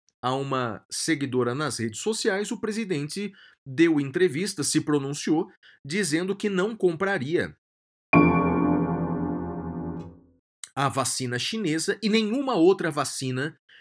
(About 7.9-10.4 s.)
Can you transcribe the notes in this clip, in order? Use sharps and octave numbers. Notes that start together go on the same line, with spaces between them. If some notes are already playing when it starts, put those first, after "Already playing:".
F1 E2 D4 F4 C#6 D7